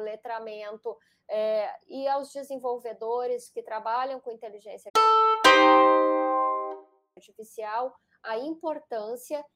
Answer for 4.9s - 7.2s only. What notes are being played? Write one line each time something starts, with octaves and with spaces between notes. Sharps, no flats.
A4
D#4 G4 C5